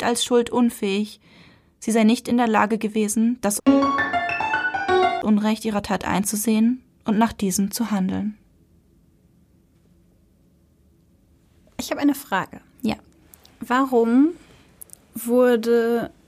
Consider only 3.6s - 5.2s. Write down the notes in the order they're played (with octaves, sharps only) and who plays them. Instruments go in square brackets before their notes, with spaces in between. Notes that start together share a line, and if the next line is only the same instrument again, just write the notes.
[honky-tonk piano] C#4
C#6
A6
F5
E7
A5
F#6
G5
F#4
F5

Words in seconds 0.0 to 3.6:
als schuldunfähig, sie sei nicht in der Lage gewesen, das